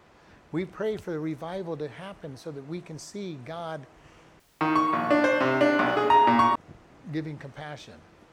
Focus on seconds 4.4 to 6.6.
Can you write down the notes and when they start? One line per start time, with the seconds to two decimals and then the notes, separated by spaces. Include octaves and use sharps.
4.61 D#3
4.76 C#6
4.93 A#1
5.11 D4
5.24 C5
5.40 C3
5.61 D4
5.79 B1
5.97 G#4
6.10 A#5
6.27 A#2
6.39 C#6